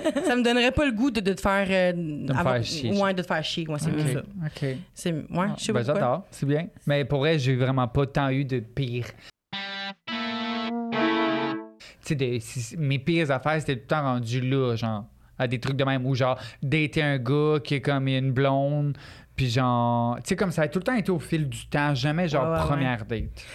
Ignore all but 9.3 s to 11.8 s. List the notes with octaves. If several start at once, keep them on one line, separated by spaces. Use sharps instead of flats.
G3
A3 A#3 E4
C#3 A3 E4